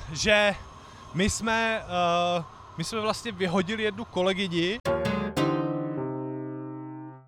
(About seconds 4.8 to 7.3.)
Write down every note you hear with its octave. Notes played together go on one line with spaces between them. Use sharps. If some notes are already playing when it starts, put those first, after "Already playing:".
D#2 F3 C#5
D3 F#3 G#3
D3 E3 C4 D#4 G4
C3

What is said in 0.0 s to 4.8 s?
že my jsme, uh, my jsme vlastně vyhodili jednu kolegyni